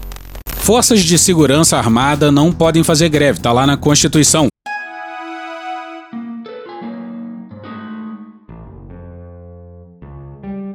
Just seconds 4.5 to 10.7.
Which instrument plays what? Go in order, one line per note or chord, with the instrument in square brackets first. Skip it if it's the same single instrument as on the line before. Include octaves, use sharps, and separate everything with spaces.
[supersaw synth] E4 F#5 D#6 [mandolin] G#5
[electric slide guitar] A#3
A4 B4
F4 G#5
F#3 A#3 D#4
G#2
G#3 A3 D#4 F#4
[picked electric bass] A1
F#1
F2
C#2
G3